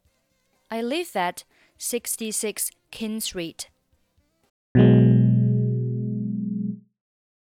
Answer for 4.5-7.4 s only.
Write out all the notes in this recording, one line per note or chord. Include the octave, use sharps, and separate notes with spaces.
B2 F#3 G#3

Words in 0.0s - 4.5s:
I live at 66 King Street.